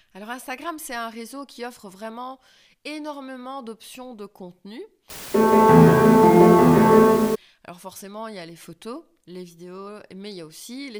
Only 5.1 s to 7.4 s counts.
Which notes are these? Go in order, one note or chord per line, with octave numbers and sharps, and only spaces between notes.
A3
A3
E2
A3
A3
F3
A3
E2
A3
A3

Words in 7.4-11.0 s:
Alors forcément, il y a les photos, les vidéos, mais il y a aussi les